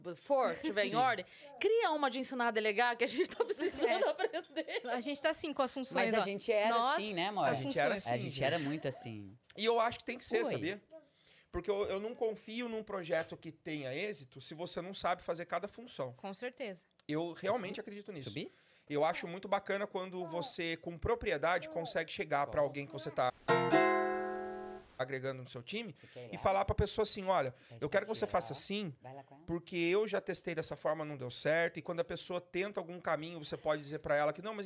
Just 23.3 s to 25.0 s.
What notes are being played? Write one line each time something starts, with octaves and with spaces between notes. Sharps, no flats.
C3 F3 A#4
G#3 E4 F#4 C5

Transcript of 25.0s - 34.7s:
agregando no seu time e falar para a pessoa assim: olha, eu quero que você faça assim, porque eu já testei dessa forma, não deu certo. E quando a pessoa tenta algum caminho, você pode dizer para ela que não, mas